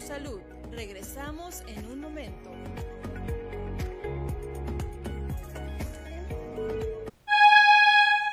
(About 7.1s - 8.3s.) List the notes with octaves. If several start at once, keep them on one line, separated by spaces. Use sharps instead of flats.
G#5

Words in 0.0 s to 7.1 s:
salud. Regresamos en un momento.